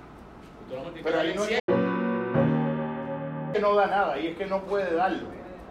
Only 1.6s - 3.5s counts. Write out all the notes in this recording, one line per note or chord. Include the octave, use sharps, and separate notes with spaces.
A#2 F#3 C#4 F#4 B4
D#2 D#3 A#3 C#4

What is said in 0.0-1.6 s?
No Pero ahí no es 100.